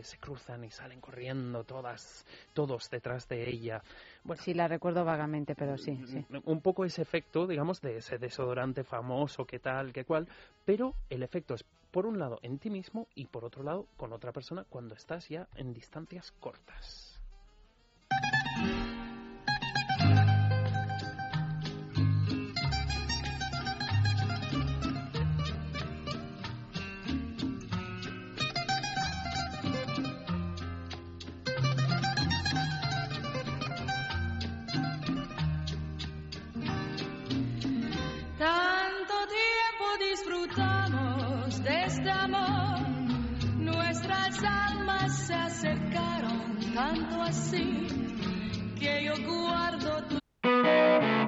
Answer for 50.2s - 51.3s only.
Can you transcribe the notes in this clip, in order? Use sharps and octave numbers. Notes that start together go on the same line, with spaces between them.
B3
B3 D#4
C#3 A3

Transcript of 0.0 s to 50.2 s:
se cruzan y salen corriendo todas, todos detrás de ella? Bueno, Sí, la recuerdo vagamente, pero sí, sí. un poco ese efecto, digamos, de ese desodorante famoso, que tal, que cual, pero el efecto es, por un lado, en ti mismo y por otro lado, con otra persona cuando estás ya en distancias cortas. Se acercaron tanto así que yo guardo tu